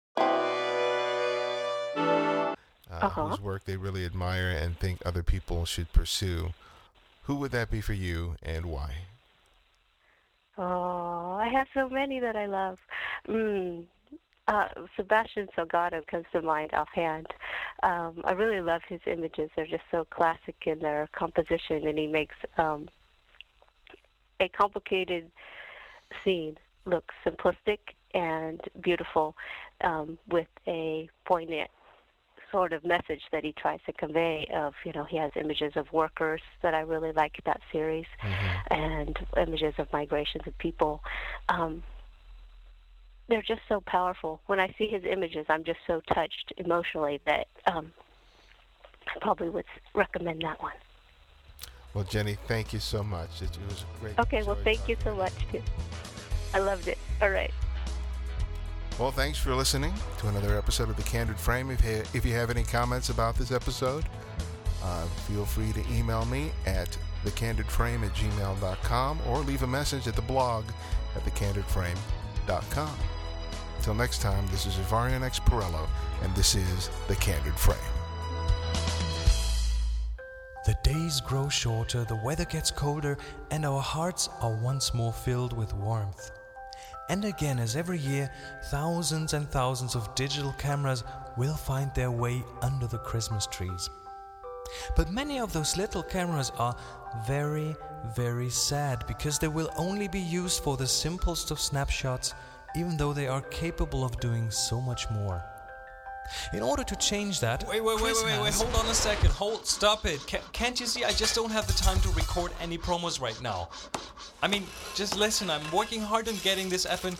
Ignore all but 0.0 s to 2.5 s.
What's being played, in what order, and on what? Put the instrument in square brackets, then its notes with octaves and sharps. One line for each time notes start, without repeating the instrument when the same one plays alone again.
[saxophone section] B2 B4 [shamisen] C4 E4 [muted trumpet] D5
[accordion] E3 D4 [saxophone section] G3 A3 A4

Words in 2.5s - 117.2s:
uh, Uh-huh. whose work they really admire and think other people should pursue. Who would that be for you, and why? Oh, I have so many that I love. Mm, uh, Sebastian Salgado comes to mind offhand. Um, I really love his images. They're just so classic in their composition, and he makes um, a complicated scene look simplistic and beautiful um, with a poignant sort of message that he tries to convey of you know he has images of workers that I really like that series and images of migrations of people. Um they're just so powerful. When I see his images I'm just so touched emotionally that um I probably would recommend that one. Well, Jenny, thank you so much. It, it was great. okay well thank you so much too. I loved it. All right Well, thanks for listening to another episode of The Candid Frame. If you, if you have any comments about this episode, uh, feel free to email me at thecandidframe at gmail.com or leave a message at the blog at thecandidframe.com. Until next time, this is Ibarionex Perello, and this is The Candid Frame. The days grow shorter, the weather gets colder, and our hearts are once more filled with warmth. And again, as every year, thousands and thousands of digital cameras will find their way under the Christmas trees. But many of those little cameras are very, very sad because they will only be used for the simplest of snapshots, even though they are capable of doing so much more. In order to change that, Wait, wait, wait, Chris wait, wait, wait, hold on a second. Hold, stop it. Ca can't you see? I just don't have the time to record any promos right now. I mean, just listen, I'm working hard on getting this advent